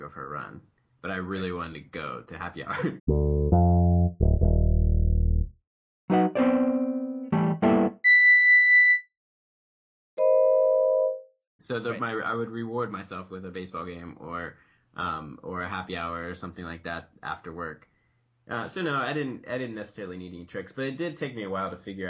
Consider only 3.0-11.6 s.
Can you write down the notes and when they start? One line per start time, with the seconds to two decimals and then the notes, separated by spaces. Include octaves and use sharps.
3.08 D2
3.52 F2
4.20 D1
4.41 D#1
6.10 F#3 D#4 B4 F#5
6.35 B3 C4 C5 D5
7.32 E3 G3 A3
7.62 G3 A#3 B3 E4 A4 E5
8.04 B6
10.17 A#4 C5 D#5 B5